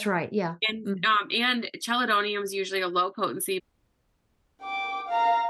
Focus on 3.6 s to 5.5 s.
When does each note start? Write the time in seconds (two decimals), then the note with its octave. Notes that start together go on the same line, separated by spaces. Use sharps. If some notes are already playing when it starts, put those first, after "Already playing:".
4.62 G5 D6
5.08 F5 A#5